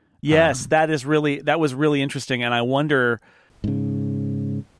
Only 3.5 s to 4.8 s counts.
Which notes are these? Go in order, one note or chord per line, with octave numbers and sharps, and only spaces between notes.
G#2 C#3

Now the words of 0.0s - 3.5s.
Yes, that is really that was really interesting, and I wonder.